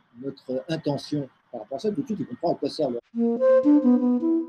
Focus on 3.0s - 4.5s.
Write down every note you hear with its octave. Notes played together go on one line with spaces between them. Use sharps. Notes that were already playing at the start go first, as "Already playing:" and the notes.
A#3
C5
D4
B3
B3
E4